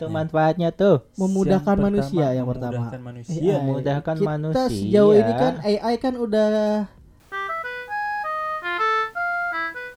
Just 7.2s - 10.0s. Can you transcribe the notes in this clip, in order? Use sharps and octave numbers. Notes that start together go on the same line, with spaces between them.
G4
E5
B4
G#5
D#5
F4
A4
F5
E4
B4